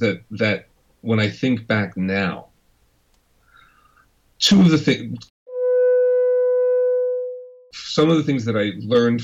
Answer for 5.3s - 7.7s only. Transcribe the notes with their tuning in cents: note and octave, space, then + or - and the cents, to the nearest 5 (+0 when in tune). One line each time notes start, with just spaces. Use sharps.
B4 +20